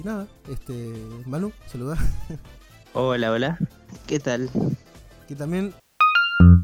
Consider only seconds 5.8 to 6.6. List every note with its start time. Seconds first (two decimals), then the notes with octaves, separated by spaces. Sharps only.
6.01 D#6
6.15 F6
6.40 F2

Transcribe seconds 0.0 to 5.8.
nada, este Manu, saluda, Hola, hola. ¿Qué tal? que también